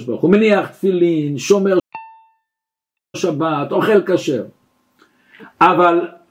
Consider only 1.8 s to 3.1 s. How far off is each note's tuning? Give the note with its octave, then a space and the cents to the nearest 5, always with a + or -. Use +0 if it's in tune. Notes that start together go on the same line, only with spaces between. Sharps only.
A5 +25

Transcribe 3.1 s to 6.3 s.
שבת, אוכל כשר, אבל